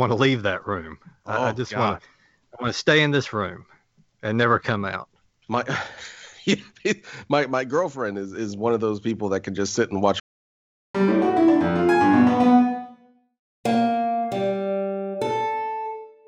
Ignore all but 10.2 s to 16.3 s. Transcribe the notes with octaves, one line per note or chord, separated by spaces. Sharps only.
G3
A2
F#4
E4
D4
F2
F4
G#5
G2
B2
B3
B3
A#3
G3
A4